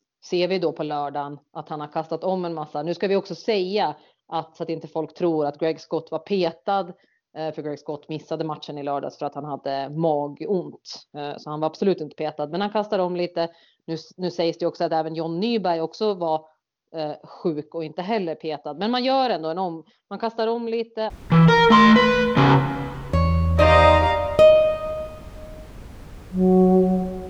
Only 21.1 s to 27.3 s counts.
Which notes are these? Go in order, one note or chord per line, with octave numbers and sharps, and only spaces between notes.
E3
A#4
A3 C6
B4
C#3 B3
E2 C#5
D#3 D#4 G4 C5 D5 D#5 F5 A#5
D#5
F#3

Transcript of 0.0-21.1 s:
ser vi då på lördagen att han har kastat om en massa. Nu ska vi också säga att så att inte folk tror att Greg Scott var petad eh, för Greg Scott missade matchen i lördags för att han hade magont. Eh, så han var absolut inte petad, men han kastade om lite. Nu, nu sägs det också att även John Nyberg också var eh, sjuk och inte heller petad. Men man gör ändå en om. Man kastar om lite.